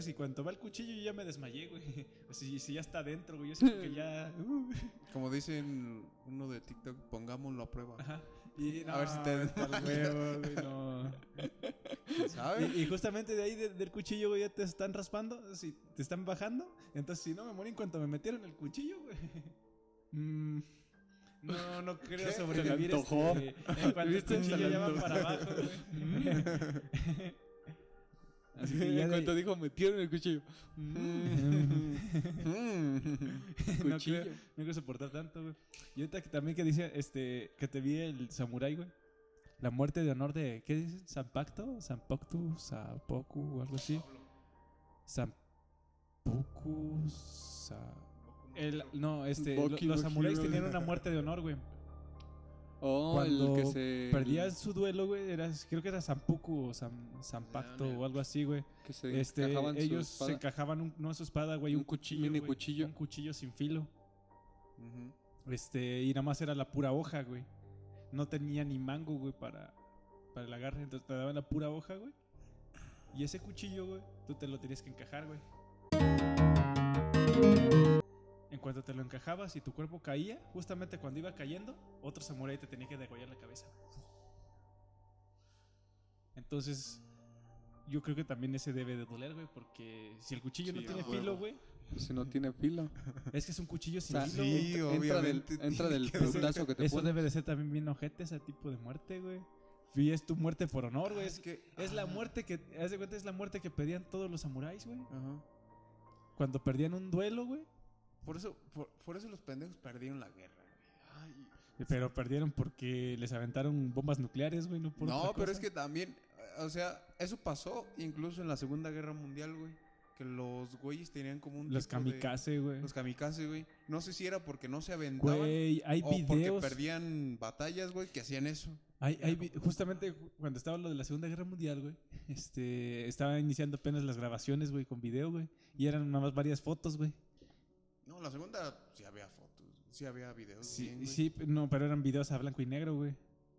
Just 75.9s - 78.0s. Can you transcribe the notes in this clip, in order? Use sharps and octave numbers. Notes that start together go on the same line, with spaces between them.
D#4
D#2 C#4
D#2
D#2
C#3
C#3
D#2
D#3 C4
A#3
C3
G#3
C3 A#3
D#3 C4
C#4